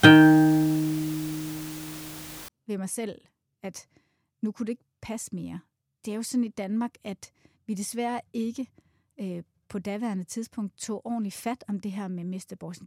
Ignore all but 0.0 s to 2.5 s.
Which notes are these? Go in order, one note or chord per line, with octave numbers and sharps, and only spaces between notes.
D#3 G5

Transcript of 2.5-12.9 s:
ved mig selv, at nu kunne det ikke passe mere. Det er jo sådan i Danmark, at vi desværre ikke øh, på daværende tidspunkt tog ordentligt fat om det her med mistaborten.